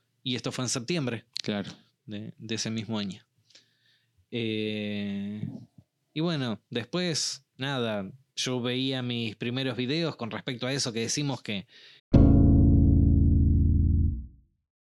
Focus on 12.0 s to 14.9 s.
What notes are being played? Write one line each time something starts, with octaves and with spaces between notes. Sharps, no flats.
E1 B1 A2 C#3